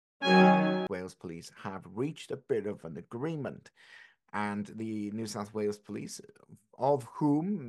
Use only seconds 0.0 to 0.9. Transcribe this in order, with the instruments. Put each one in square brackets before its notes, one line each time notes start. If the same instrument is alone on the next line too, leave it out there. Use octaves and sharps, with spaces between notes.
[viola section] D#3 F#3 C#4 G#5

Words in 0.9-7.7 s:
Wales Police have reached a bit of an agreement. And the New South Wales Police, of whom